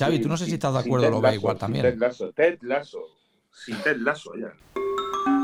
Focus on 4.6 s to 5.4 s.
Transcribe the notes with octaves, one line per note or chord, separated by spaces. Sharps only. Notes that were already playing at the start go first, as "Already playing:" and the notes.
G4
E6
D6
C#4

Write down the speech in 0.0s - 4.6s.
Sí, Xavi, tú no sé si estás de acuerdo, Ted lo Lasso, igual también. Ted Lasso, Ted Lasso. Sin Ted Lasso, ya.